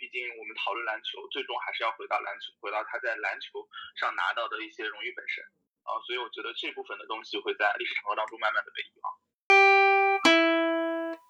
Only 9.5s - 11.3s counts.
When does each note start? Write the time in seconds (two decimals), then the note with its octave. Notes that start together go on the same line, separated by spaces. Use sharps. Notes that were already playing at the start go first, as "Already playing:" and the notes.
Already playing: G4
10.25 E4